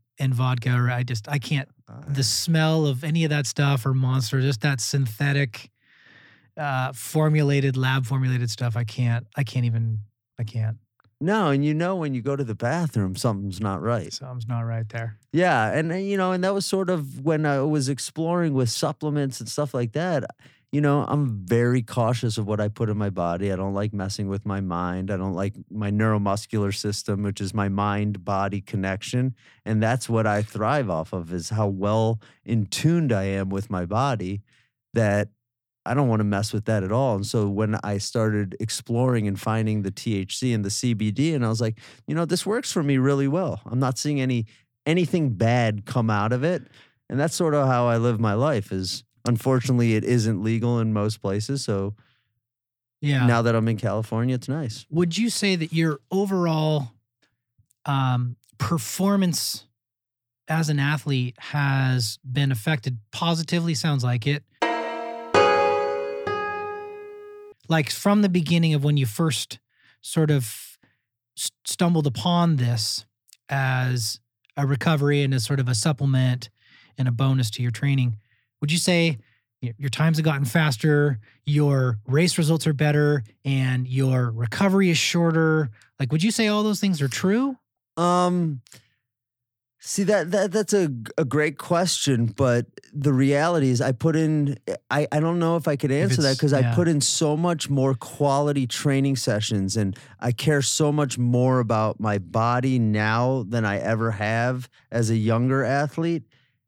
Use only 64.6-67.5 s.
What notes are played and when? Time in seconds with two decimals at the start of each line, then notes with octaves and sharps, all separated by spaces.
64.62 A#3 E4
65.34 C#4 G#4 B4
66.27 G#4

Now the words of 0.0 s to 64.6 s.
and vodka. or I just. I can't. Uh, the smell of any of that stuff or monster, just that synthetic, uh, formulated, lab formulated stuff. I can't, I can't even, I can't. no, and you know when you go to the bathroom, something's not right. Something's not right there. Yeah, and uh, you know, and that was sort of when I was exploring with supplements and stuff like that. You know, I'm very cautious of what I put in my body. I don't like messing with my mind. I don't like my neuromuscular system, which is my mind body connection, and that's what I thrive off of is how well in tuned I am with my body that I don't want to mess with that at all. And so when I started exploring and finding the THC and the CBD, and I was like, you know, this works for me really well. I'm not seeing any anything bad come out of it. And that's sort of how I live my life is unfortunately it isn't legal in most places. So Yeah. now that I'm in California, it's nice. Would you say that your overall um, performance as an athlete has been affected positively? Sounds like it.